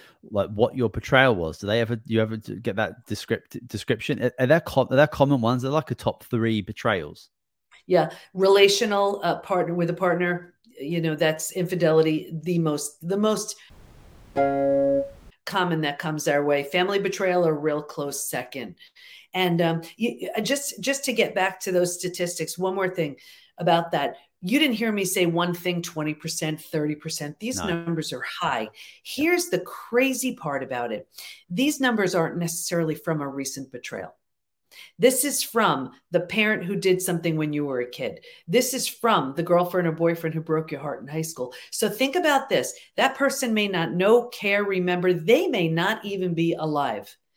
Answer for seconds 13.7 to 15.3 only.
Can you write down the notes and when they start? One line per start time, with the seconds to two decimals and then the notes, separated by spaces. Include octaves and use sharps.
14.36 C#3 C#4 G#4 F5